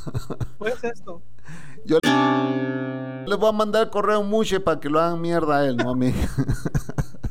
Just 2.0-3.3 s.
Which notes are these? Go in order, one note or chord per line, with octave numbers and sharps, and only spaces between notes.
C3 C#4 D4 D5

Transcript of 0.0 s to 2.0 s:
Pues esto. Yo